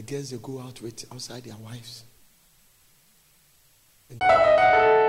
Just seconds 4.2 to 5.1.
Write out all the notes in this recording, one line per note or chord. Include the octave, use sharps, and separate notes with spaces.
F#5
E5
D#5
F#5
A4